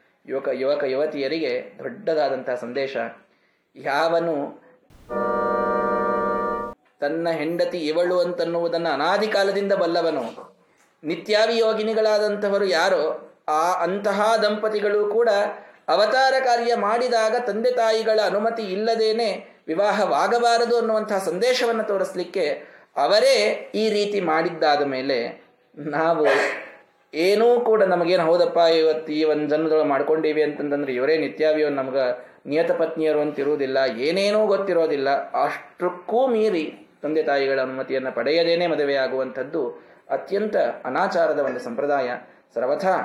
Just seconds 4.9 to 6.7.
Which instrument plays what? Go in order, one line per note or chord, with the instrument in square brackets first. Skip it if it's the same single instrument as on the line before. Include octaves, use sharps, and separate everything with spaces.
[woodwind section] C2 B2 G3 G#3 A#4 D5